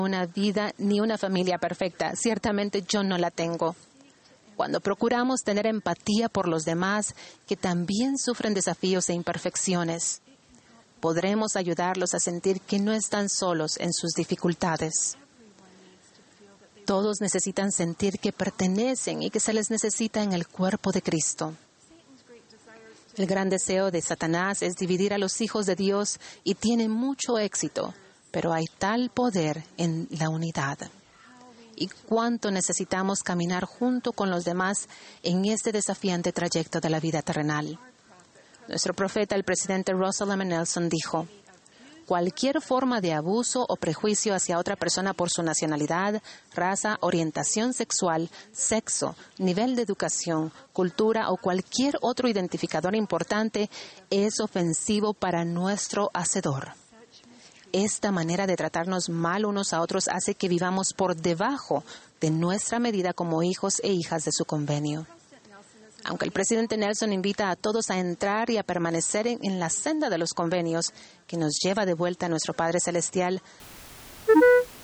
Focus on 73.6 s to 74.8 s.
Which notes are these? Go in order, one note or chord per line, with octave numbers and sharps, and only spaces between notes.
A4
D#4
B4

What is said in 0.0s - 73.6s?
una vida ni una familia perfecta. Ciertamente yo no la tengo. Cuando procuramos tener empatía por los demás que también sufren desafíos e imperfecciones, podremos ayudarlos a sentir que no están solos en sus dificultades. Todos necesitan sentir que pertenecen y que se les necesita en el cuerpo de Cristo. El gran deseo de Satanás es dividir a los hijos de Dios y tiene mucho éxito pero hay tal poder en la unidad. Y cuánto necesitamos caminar junto con los demás en este desafiante trayecto de la vida terrenal. Nuestro profeta, el presidente Russell M. Nelson, dijo, Cualquier forma de abuso o prejuicio hacia otra persona por su nacionalidad, raza, orientación sexual, sexo, nivel de educación, cultura o cualquier otro identificador importante es ofensivo para nuestro Hacedor. Esta manera de tratarnos mal unos a otros hace que vivamos por debajo de nuestra medida como hijos e hijas de su convenio. Aunque el presidente Nelson invita a todos a entrar y a permanecer en, la senda de los convenios que nos lleva de vuelta a nuestro Padre Celestial,